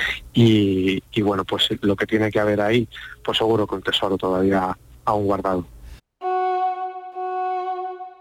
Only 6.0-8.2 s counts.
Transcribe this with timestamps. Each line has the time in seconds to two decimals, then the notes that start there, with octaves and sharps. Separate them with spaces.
6.23 F#4
7.15 F#4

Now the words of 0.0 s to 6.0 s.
y, y bueno, pues lo que tiene que haber ahí, pues seguro que un tesoro todavía aún guardado.